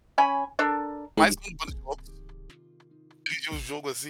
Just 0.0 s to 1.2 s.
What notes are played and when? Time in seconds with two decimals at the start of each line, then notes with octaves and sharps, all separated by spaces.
0.18 C#4 G#5 B5
0.59 D4 A4 A#4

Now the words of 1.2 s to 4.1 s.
Mais um bando de loucos. Dirigir um jogo assim.